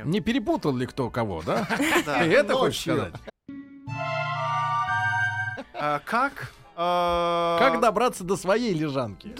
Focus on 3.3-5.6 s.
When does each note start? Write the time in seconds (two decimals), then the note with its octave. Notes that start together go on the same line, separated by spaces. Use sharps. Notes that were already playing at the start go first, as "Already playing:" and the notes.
3.49 C#4
3.87 A#2 D3 E5 F5 A5 C6
4.35 F#5 A#5 D6
4.87 G#2 B2 G6